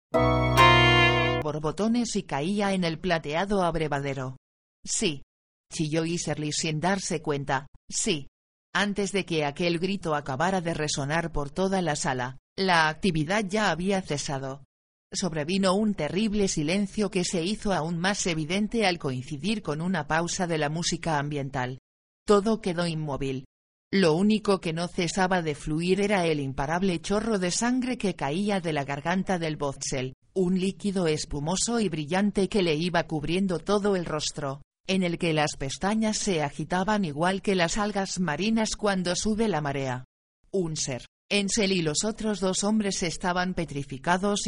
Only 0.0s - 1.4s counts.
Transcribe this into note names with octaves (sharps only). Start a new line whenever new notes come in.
B1 B3 D#4 E5 C#6
F4 A#4 C5 A#5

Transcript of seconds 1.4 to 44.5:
borbotones y caía en el plateado abrevadero. Sí. Chilló Iserly sin darse cuenta, sí. Antes de que aquel grito acabara de resonar por toda la sala, la actividad ya había cesado. Sobrevino un terrible silencio que se hizo aún más evidente al coincidir con una pausa de la música ambiental. Todo quedó inmóvil. Lo único que no cesaba de fluir era el imparable chorro de sangre que caía de la garganta del Botzel, un líquido espumoso y brillante que le iba cubriendo todo el rostro en el que las pestañas se agitaban igual que las algas marinas cuando sube la marea. Un ser, Ensel y los otros dos hombres estaban petrificados